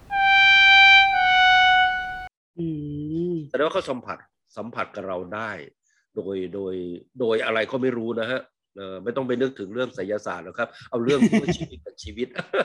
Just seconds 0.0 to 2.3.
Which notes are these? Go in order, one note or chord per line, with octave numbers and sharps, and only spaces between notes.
G5
F#5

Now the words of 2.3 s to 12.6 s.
อืมแต่ว่าเขาสัมผัสสัมผัสกับเราได้โดยโดยโดยอะไรก็ไม่รู้นะฮะเออไม่ต้องไปนึกถึงเรื่องไสยศาสตร์หรอกครับ เอาเรื่องชีวิตกับชีวิต